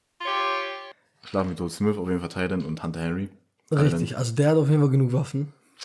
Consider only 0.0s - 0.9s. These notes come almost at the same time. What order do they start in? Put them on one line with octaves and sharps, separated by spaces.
F4 C#5 G4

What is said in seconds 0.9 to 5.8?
Schlag mit Smith, auf jeden Fall Titan und Hunter Henry. Richtig, also der hat auf jeden Fall genug Waffen.